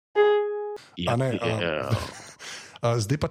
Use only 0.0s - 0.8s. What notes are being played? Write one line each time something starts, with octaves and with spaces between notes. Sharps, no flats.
G#4